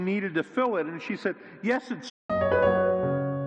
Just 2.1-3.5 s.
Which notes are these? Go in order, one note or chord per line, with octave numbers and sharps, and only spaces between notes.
F#2 D#5
C#5
B4
F#3 C#5
C#3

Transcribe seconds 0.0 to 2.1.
needed to fill it. And she said, Yes, it's